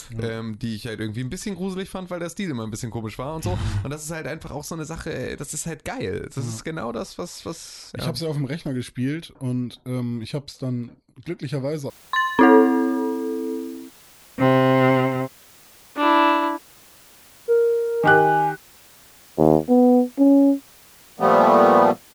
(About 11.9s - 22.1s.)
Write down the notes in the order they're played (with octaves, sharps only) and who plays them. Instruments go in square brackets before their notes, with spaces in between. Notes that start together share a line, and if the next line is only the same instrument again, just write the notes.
[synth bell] C6 A6
C4 E4 A4
[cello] C3
[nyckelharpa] D4 E4
[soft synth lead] A#4
[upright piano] D#3 G4 F#6 [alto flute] G#5
[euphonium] D#2
B3
C#4
[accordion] A#2 F3 G3 A3 B3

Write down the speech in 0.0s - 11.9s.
ähm, die ich halt irgendwie ein bisschen gruselig fand, weil der Stil immer ein bisschen komisch war und so. Und das ist halt einfach auch so eine Sache, ey, das ist halt geil. Das ist genau das, was, was. Ich habe es ja auf dem Rechner gespielt und ähm, ich habe es dann glücklicherweise